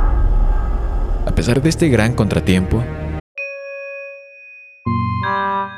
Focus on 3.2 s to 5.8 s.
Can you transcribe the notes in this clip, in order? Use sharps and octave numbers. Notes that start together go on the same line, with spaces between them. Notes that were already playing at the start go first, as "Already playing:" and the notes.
C#5 D#7
F#2 A#2 C6
G3 G6 G#6